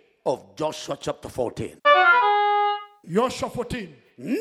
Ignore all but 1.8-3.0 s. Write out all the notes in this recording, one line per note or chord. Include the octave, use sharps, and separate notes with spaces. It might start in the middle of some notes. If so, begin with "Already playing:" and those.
D5
F#4
F4
B4
G#4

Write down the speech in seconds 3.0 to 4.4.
yoswa 14